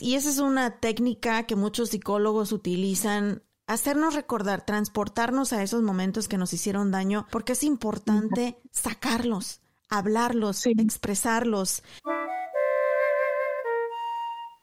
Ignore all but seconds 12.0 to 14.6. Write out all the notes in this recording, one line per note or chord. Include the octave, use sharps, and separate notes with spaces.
D4 E4 E5 D6
E5 F#5
C5 D5 E5
A#4
A#5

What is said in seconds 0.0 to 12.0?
Y esa es una técnica que muchos psicólogos utilizan hacernos recordar, transportarnos a esos momentos que nos hicieron daño, porque es importante sacarlos, hablarlos, expresarlos,